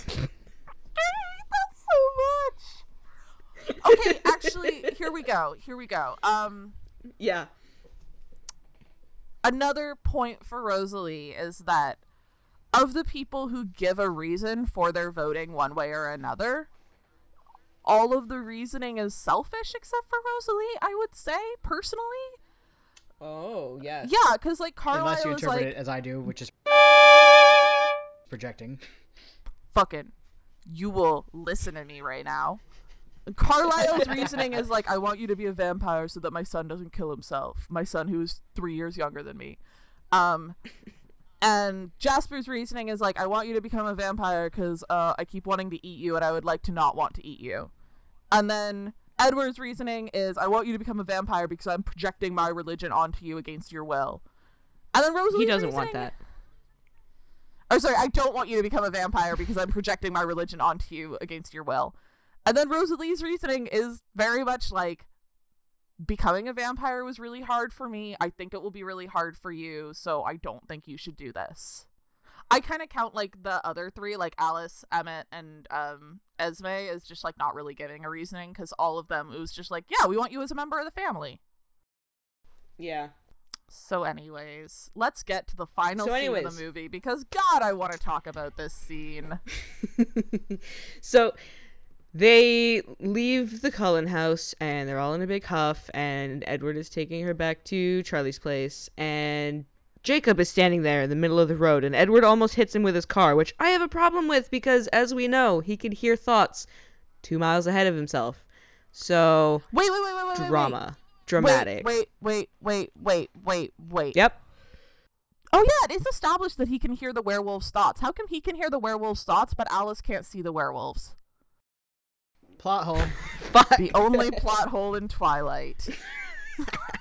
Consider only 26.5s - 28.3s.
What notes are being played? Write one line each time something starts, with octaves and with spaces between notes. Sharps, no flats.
D5 G#5